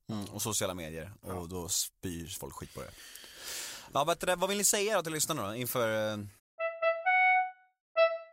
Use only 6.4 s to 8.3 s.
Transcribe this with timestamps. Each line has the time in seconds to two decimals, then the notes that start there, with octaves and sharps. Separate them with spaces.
6.60 E5
6.83 E5
7.06 F#5
7.97 E5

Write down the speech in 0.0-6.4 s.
Mm. Och sociala medier. Och då spyr folk skit på det. Ja, vet du, det, vad vill ni säga då till lyssnarna då, inför eh,